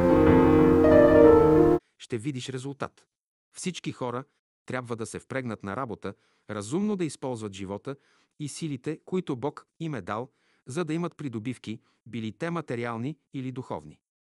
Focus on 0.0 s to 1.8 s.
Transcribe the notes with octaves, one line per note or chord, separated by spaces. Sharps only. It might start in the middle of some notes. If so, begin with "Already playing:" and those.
Already playing: F2 C5
D#3
F2
D#3
F2
D#3
D#5
F2 D5
D#5
D#3 D5
A#4
D#2 A4
D#3
F4